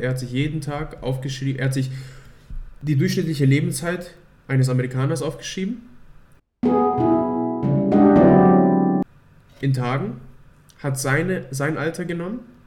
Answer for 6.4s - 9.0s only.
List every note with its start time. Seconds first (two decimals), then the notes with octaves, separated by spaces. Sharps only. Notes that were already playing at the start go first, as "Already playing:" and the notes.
6.63 B3 G#4
6.98 B2 E4
7.63 C#3 G3
7.92 G#3 D4 G4 D#5 F#5
8.16 D3 F#3 B3 C4 E4 D5